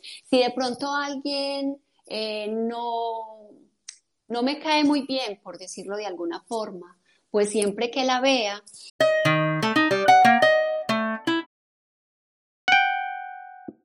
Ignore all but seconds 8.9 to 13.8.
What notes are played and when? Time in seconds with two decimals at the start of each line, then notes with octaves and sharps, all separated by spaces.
9.00 D#5
9.25 D#3
9.63 A3
9.76 D#4
9.91 G3
10.08 F#5
10.25 A#3
10.42 D#5
10.89 A3
11.27 E4
12.68 F#5 G5